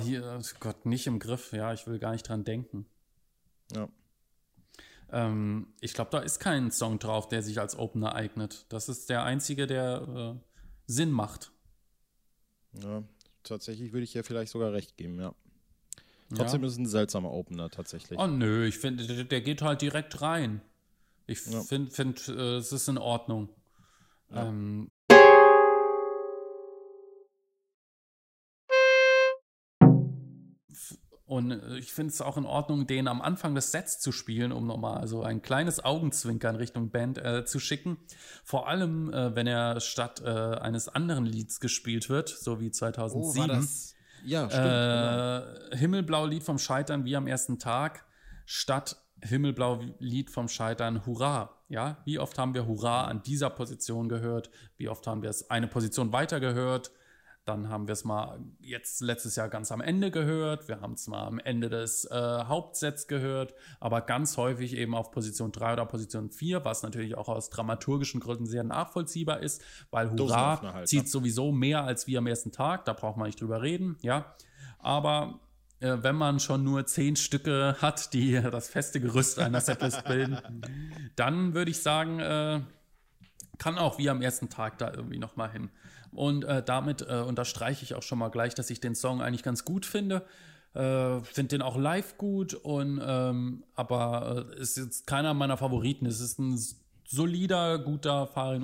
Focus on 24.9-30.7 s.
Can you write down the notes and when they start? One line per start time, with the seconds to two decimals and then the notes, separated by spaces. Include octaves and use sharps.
25.10 G4 G#4 C5 C#5
28.72 C5
29.81 C3 D#3 F#3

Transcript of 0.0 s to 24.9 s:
hier, Gott, nicht im Griff. Ja, ich will gar nicht dran denken. Ja. Ähm, ich glaube, da ist kein Song drauf, der sich als Opener eignet. Das ist der einzige, der äh, Sinn macht. ja, tatsächlich würde ich dir vielleicht sogar recht geben, ja. Trotzdem ist es ein seltsamer Opener tatsächlich. Oh nö, ich finde, der, der geht halt direkt rein. Ich finde, find, äh, es ist in Ordnung. Ähm,